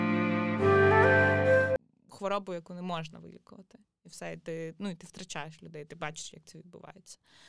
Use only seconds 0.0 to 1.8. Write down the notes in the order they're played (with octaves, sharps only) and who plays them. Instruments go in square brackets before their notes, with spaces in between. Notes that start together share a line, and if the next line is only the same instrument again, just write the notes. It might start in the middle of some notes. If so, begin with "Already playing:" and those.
Already playing: [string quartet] A2 F3 D4
[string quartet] G2 D3 A3 C4 [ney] G4
[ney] A4
C5
C5